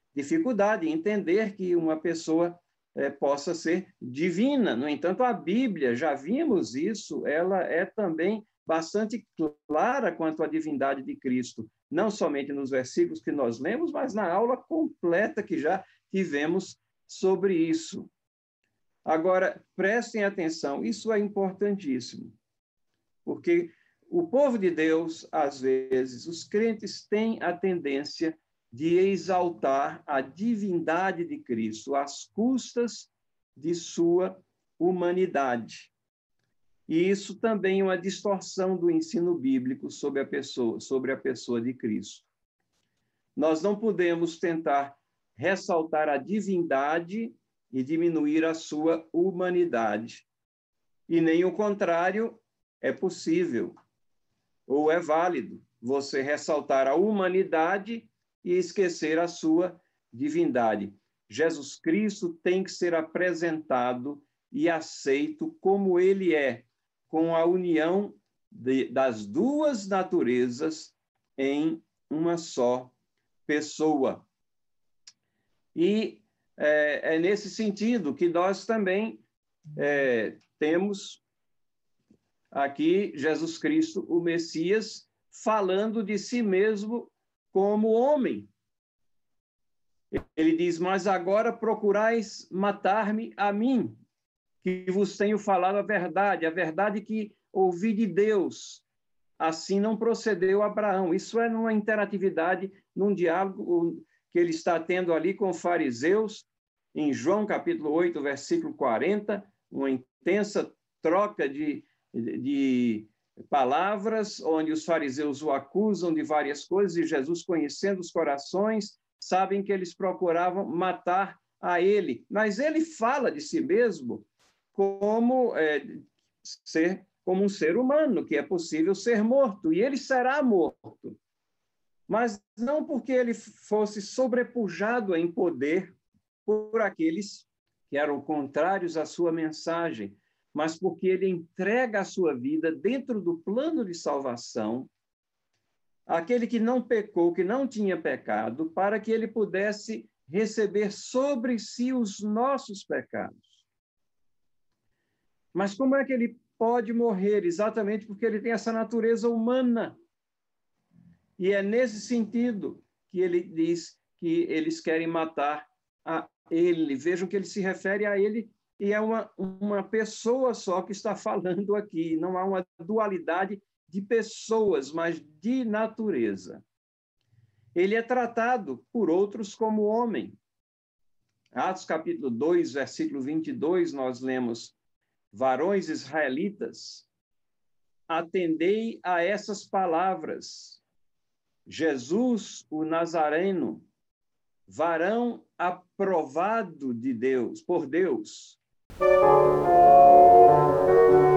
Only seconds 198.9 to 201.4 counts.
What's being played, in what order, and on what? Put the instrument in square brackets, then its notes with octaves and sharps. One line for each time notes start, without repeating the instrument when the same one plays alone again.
[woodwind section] F#3 D5
D3 G#4
D2
D2 F4
F#3
D2
F#2
D3
F#2
F#2 F#4
D3